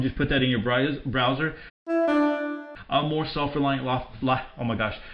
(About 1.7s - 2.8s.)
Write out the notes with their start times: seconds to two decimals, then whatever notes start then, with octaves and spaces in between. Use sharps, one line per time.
1.88 E4
2.07 D4